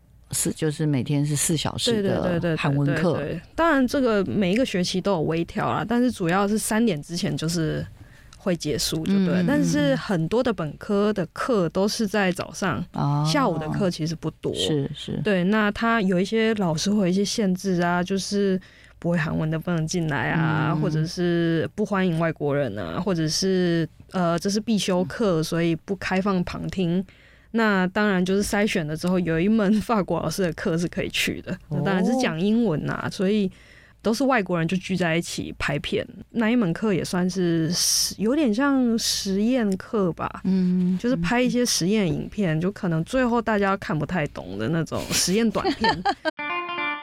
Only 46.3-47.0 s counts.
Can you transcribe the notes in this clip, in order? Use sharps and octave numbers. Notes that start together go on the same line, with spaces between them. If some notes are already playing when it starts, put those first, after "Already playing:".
D4
F4
F4
D4